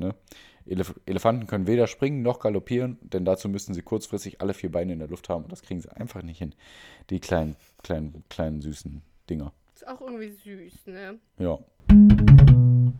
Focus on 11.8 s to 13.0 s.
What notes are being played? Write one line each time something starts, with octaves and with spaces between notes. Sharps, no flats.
G#3
A2
G#2
C#3
C#3
B2